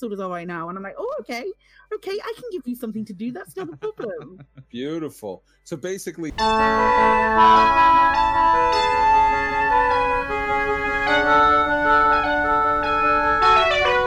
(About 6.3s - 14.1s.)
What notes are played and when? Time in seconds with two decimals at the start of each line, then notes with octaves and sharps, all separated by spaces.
6.38 A3 A5
6.58 C#4
6.77 B4
6.97 A3
7.17 A3
7.36 E4
7.43 F#5
7.56 C#4 G#5
7.75 E4
7.94 C#4
8.14 E4 A5
8.33 E4
8.53 B4
8.72 G#4 A5
8.92 C#4
9.12 G#4
9.31 C#4
9.51 C#4
9.70 B4
9.90 C#4 G#5
10.09 C#4
10.29 G#4
10.49 C#4
10.68 G#4
10.87 C#4
11.07 D4 F#5
11.26 A4
11.46 D4
11.66 D4
11.85 A4
12.04 D4
12.12 G#5
12.24 D4 F#5
12.44 A4
12.63 D4
12.83 A4 G#5
13.02 D4
13.21 A4
13.41 F#4 G#5
13.56 F#4 E5
13.71 D5
13.80 F#4 B4